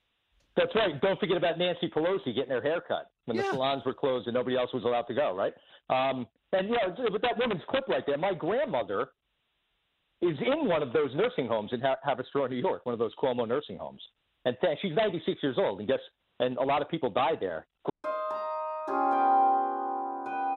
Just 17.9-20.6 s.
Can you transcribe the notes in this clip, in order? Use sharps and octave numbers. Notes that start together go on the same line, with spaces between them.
C5 D#5 F5
A#5
C#4 F4 G4 G#4
B3 G5
B4 G5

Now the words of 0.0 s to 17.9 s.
That's right. Don't forget about Nancy Pelosi getting her hair cut when Yeah. the salons were closed and nobody else was allowed to go, right? Um, and, you know, with that woman's clip right there, my grandmother is in one of those nursing homes in ha- Haverstraw, New York, one of those Cuomo nursing homes. And th- she's 96 years old, and guess, and a lot of people died there.